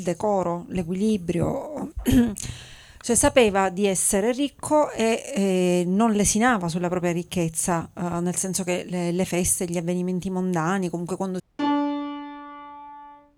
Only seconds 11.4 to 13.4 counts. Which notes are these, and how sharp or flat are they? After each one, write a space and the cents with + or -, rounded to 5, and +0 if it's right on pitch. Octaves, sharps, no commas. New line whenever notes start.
D4 -30